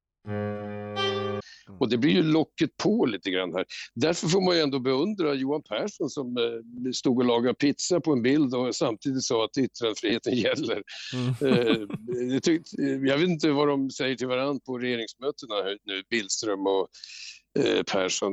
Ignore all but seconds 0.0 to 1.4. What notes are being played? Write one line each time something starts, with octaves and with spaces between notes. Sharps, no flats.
G#2
G#2
G4